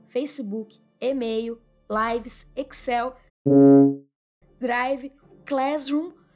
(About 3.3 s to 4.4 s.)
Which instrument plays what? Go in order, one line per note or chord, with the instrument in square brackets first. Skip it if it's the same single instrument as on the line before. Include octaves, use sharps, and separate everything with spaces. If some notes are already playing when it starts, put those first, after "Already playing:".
[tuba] C#3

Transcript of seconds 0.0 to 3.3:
Facebook, e-mail, lives, Excel,